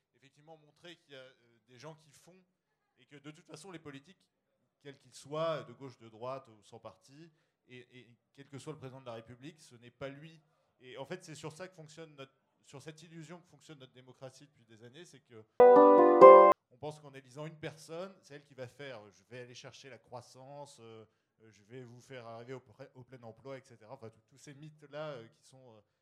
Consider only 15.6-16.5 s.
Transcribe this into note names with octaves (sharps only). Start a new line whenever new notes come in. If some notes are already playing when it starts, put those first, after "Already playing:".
Already playing: G3 B3 B4
D4
F4
G3 C5